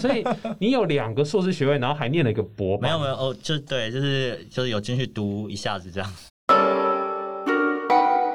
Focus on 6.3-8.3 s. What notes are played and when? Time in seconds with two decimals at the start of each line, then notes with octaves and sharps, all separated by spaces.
6.49 G3 C#4 A4 A#4 D5 E6
7.46 D4 F#4 A#4
7.90 D#4 B4 F#5 G5